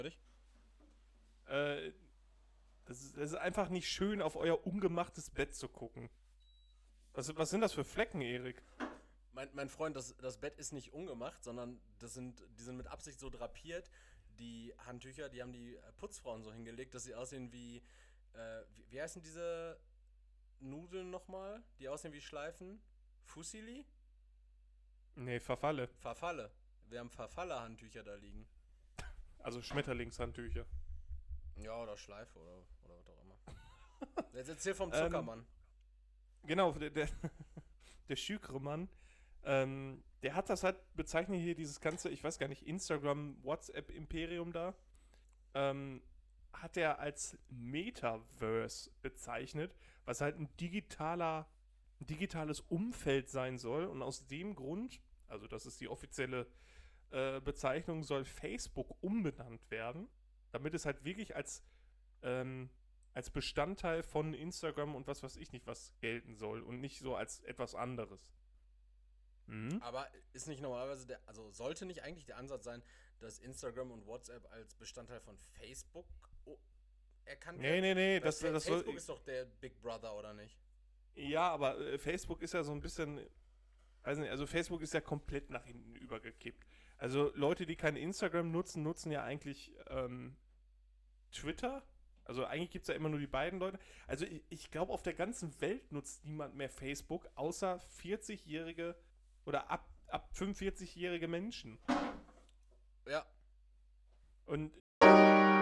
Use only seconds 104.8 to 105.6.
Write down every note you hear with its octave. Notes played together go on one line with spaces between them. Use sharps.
G3 D#4 F#4 A#4 C#5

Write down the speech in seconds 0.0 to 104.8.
dich. äh, das, ist, das ist einfach nicht schön, auf euer ungemachtes Bett zu gucken. Was, was sind das für Flecken, Erik? Mein, mein Freund, das, das Bett ist nicht ungemacht, sondern das sind, die sind mit Absicht so drapiert. Die Handtücher, die haben die äh, Putzfrauen so hingelegt, dass sie aussehen wie. Äh, wie, wie heißen diese Nudeln nochmal? Die aussehen wie Schleifen? Fusilli? Nee, Verfalle. Verfalle. Wir haben Verfalle-Handtücher da liegen. Also Schmetterlingshandtücher. Ja, oder Schleife oder, oder was auch immer. Jetzt erzähl vom Ähm, Zuckermann. Genau, der, der, der Schükremann, ähm, der hat das halt bezeichnet hier, dieses ganze, ich weiß gar nicht, Instagram, WhatsApp-Imperium da, ähm, hat er als Metaverse bezeichnet, was halt ein digitaler, ein digitales Umfeld sein soll. Und aus dem Grund, also das ist die offizielle äh, Bezeichnung, soll Facebook umbenannt werden, damit es halt wirklich als ähm, als Bestandteil von Instagram und was weiß ich nicht was gelten soll und nicht so als etwas anderes. Mhm. Aber ist nicht normalerweise der, also sollte nicht eigentlich der Ansatz sein, dass Instagram und WhatsApp als Bestandteil von Facebook erkannt Nee, nee, nee, Weil das, das soll, Facebook ist doch der Big Brother, oder nicht? Ja, aber äh, Facebook ist ja so ein bisschen, weiß nicht, also Facebook ist ja komplett nach hinten übergekippt. Also Leute, die kein Instagram nutzen, nutzen ja eigentlich ähm, Twitter. Also eigentlich gibt es ja immer nur die beiden Leute. Also ich, ich glaube, auf der ganzen Welt nutzt niemand mehr Facebook, außer 40-jährige oder ab, ab 45-jährige Menschen. Ja. Und